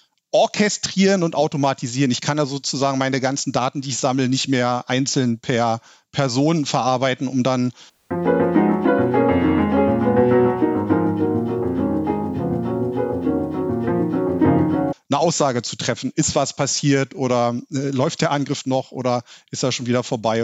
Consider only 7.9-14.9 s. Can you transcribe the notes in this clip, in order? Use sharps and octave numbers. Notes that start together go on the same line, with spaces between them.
F3
A#3 C#4 G#4 B4
F3
G#3 D#4 F#4
F#3
C#4 F4 B4
B2
A#3 C#4 G#4
F2
D#3
A#3
G#3
C#4 G#4
A#2
G#3 B3
B2
F#3 B3
F#3
A#3 D#4
G#2
F3 G#3 D#4 A#4
G#2
D#3 A#3 D#4 F#4
A#2
F#3 A#3
F2
D#3 G#3 C#4
D#3
G#3 D#4 G#4
F2
C#3 F3 B3
A#2
F#3 C#4
B2
A#3 C#4 G#4 B4
F2
D#3 A#3 C#4 F#4
D#3
F#3 C#4
A#2
F3 A#3
D#3
F#3 C#4
F2
C#3 F3 A#3 D#4
D#3
F#3 C#4 F#4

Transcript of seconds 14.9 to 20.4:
eine Aussage zu treffen. Ist was passiert oder äh, läuft der Angriff noch oder ist er schon wieder vorbei